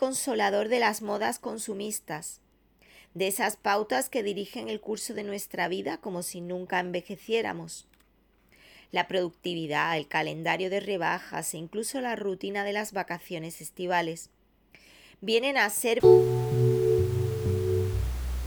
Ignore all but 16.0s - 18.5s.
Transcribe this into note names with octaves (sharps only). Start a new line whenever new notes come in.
B2 F#4 A4
B2
G2
G2
B1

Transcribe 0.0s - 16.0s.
consolador de las modas consumistas, de esas pautas que dirigen el curso de nuestra vida como si nunca envejeciéramos. La productividad, el calendario de rebajas e incluso la rutina de las vacaciones estivales vienen a ser